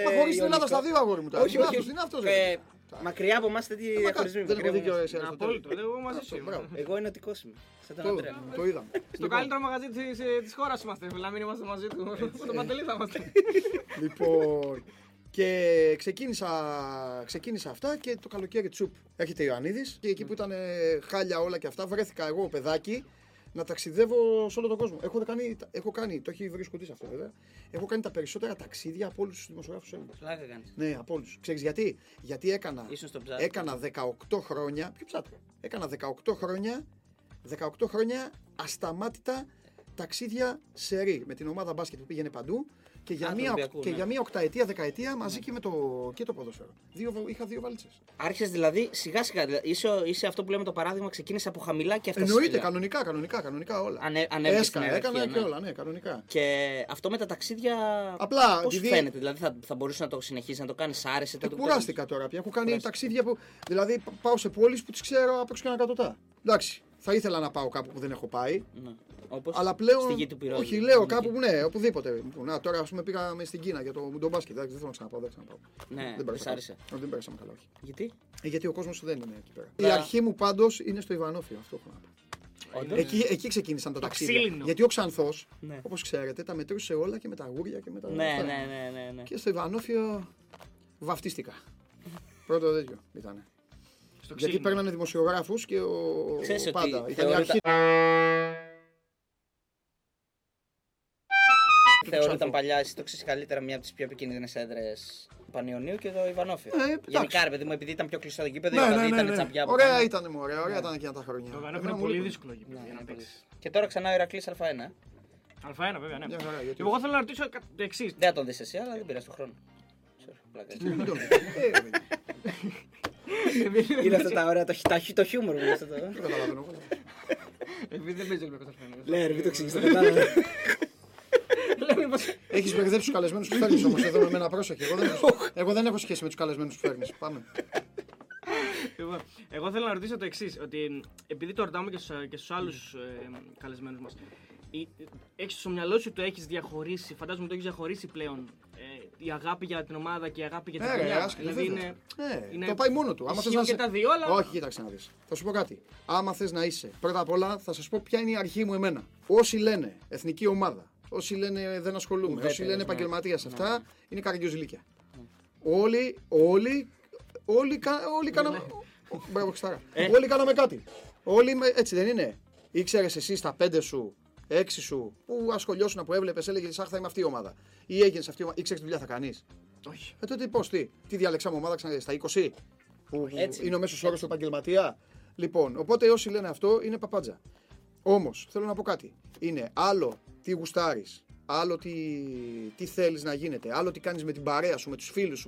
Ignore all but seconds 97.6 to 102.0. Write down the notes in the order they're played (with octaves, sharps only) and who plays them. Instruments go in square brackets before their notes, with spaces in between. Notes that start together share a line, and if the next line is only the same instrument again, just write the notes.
[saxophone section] E3
[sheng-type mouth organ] G5
E6
D#6
B5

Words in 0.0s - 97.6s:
Μα χωρίς την Ελλάδα στα δύο αγόρι μου τώρα. Όχι, όχι. Τι είναι αυτό. Ε, Μακριά από εμάς τέτοιοι διαχωρισμοί. Δεν μακριά έχω από δίκιο εμάς. εσύ. Αριστοτέλη. Απόλυτο. Εγώ μαζί σου είμαι. Μπράβο. Εγώ ενωτικό είμαι. Σαν τον Το- Αντρέα. Το είδαμε. Στο Λοιπόν, καλύτερο μαγαζί της χώρας είμαστε. Να μην είμαστε μαζί του. Με τον Παντελή θα είμαστε. Λοιπόν, και ξεκίνησα, ξεκίνησα αυτά και το καλοκαίρι τσουπ έρχεται ο Ιωαννίδης και εκεί που ήταν ε, χάλια όλα και αυτά βρέθηκα εγώ παιδάκι να ταξιδεύω σε όλο τον κόσμο. Έχω κάνει, έχω κάνει το έχει βρει σκουτί αυτό βέβαια, έχω κάνει τα περισσότερα ταξίδια από όλους τους δημοσιογράφους Έλληνες. Πλάκα κάνεις. Ναι, από όλους. Ξέρεις γιατί, γιατί έκανα, Ήσουν στο ψάρι. έκανα 18 χρόνια, ποιο ψάτρο, έκανα 18 χρόνια, 18 χρόνια ασταμάτητα ταξίδια σε ρί με την ομάδα μπάσκετ που πήγαινε παντού και για, Α, του μία, Ολυμπιακού, και ναι. για μία οκταετία, δεκαετία μαζί και με το, και το ποδόσφαιρο. Δύο, είχα δύο βαλίτσες. Άρχισες δηλαδή σιγά σιγά. δηλαδή, Είσαι, ο- είσαι αυτό που λέμε το παράδειγμα, ξεκίνησε από χαμηλά και έφτασες. Εννοείται, ψηλά. κανονικά, κανονικά, κανονικά όλα. Ανε- ανέβηκες Έσκανα, στην έκανα ιεραρχία, και ναι. όλα, ναι, κανονικά. Και αυτό με τα ταξίδια. Απλά, Πώς επειδή- φαίνεται, δηλαδή θα, θα μπορούσες να το συνεχίσεις να το κάνεις, άρεσε Ε, τότε που κουράστηκα τώρα πια. Έχω κάνει Κουράστηκα. ταξίδια που. Δηλαδή π- πάω σε πόλεις που τις ξέρω απ' έξω και ανακατοτά. Εντάξει, θα ήθελα να πάω κάπου που δεν έχω πάει. Ναι. Όπως Αλλά πλέον. Στη γη του πυρός. όχι, λέω κάπου που ναι, οπουδήποτε. Που, Να, τώρα ας πούμε πήγαμε στην Κίνα για το μουντομπάσκετ. Εντάξει, δεν θέλω να ξαναπάω. Δεν, ξαναπάω. Ναι, δεν δεν πέρασα καλά. άρεσε. Όχι, δεν πέρασαμε καλά, όχι. Γιατί; Ε, γιατί ο κόσμος δεν είναι εκεί πέρα. Ναι. Η αρχή μου πάντως είναι στο Ιβανόφιο, αυτό έχω να πω. Όντως. Εκεί, εκεί ξεκίνησαν τα ταξίδια. ξύλινο. Γιατί ο Ξανθός, Ναι. όπως ξέρετε, τα μετρούσε όλα και με τα γούρια και με τα. Ναι, αυτά. ναι, ναι, ναι, ναι. Και στο Ιβανόφιο βαφτίστηκα. Πρώτο τέτοιο ήταν. Στο Γιατί ξύλινο. παίρνανε δημοσιογράφους και ο. Ξέρεις ο ότι πάντα. Ήταν η θεωρούταν, αρχή του.